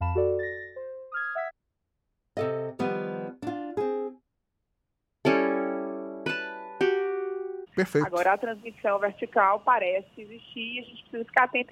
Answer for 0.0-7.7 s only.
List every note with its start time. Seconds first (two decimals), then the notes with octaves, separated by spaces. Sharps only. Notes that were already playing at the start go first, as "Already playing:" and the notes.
0.01 F2 F5 A5 B5 E7
0.15 F#4 A4 D5
0.39 A6 A#6
0.76 C5
1.12 D#6 F6 G#6
1.35 E5 F#5 E6 G#6 B6
2.37 C3 A4 D#5
2.79 D#3 F3 G3 B3
3.42 D4 F4
3.77 C4 G#4
5.25 G3 C#4 E4 A4
6.26 B4 A5
6.81 F#4 G4